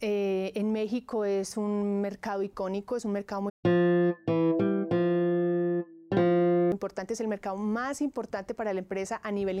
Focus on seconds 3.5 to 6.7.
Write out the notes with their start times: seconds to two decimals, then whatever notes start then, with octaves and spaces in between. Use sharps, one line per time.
3.65 F3
4.28 E3
4.59 G3
4.91 F3
6.12 G3
6.17 F3